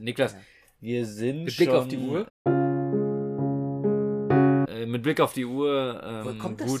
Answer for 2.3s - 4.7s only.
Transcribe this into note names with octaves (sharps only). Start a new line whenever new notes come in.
C#3 F4
G#3
C#3
G#3
C#3 F#4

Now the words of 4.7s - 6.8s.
Äh, mit Blick auf die Uhr, Woher ähm, kommt das gut.